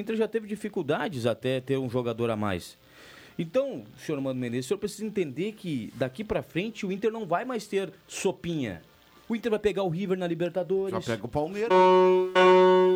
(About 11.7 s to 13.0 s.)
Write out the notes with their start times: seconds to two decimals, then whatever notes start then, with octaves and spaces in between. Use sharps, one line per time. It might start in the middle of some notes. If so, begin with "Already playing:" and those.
Already playing: F#3
12.36 F#3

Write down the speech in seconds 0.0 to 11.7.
Inter já teve dificuldades até ter um jogador a mais. Então, senhor Mano Menezes, o senhor precisa entender que daqui pra frente o Inter não vai mais ter sopinha. O Inter vai pegar o River na Libertadores. Já pega o Palmeiras